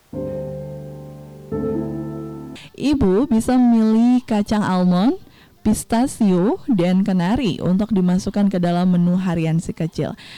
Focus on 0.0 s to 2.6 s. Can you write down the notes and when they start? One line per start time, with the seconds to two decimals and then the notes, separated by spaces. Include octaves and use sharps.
0.12 D2 D3 G3 C5
1.51 D2 D3 A3 C4 A4
1.74 E4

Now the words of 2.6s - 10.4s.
Ibu bisa memilih kacang almond, pistachio, dan kenari untuk dimasukkan ke dalam menu harian si kecil.